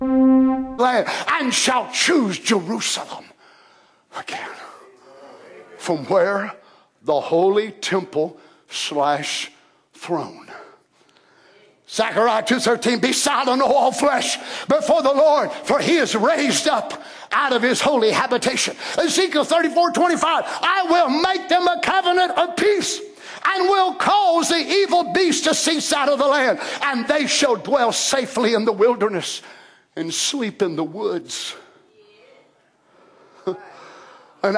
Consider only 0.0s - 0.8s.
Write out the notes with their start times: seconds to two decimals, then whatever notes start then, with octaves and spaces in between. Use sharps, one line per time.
0.01 C4